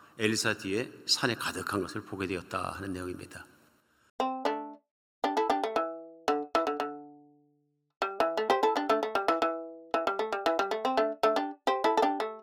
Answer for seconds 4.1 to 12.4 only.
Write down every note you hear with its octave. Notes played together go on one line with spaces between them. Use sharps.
C4
A3 D4
D4 G4
E4 A4
D4 G4
A3
E3
D3
E3
D3
D3
G3
E3
A3
G4 C5
E4 A4
D4 G4
A3 D4
A3
G3
E3
E3
E3
G3
A3
G3
E3
G3
A3
C4
A3 D4
A3 D4
D4 G4
G4 C5
E4 A4
A4
D4 G4
A3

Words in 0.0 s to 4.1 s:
엘리사 뒤에 산에 가득한 것을 보게 되었다 하는 내용입니다.